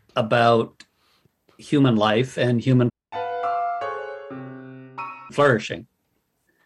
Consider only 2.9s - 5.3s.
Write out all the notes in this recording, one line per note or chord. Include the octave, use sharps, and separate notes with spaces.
B4 F5 F#5 A5
F5 C6 D6 E6
G#4 A4 C5 C#5 C#6 F#6
C3
A#5 C#6 E6 D#7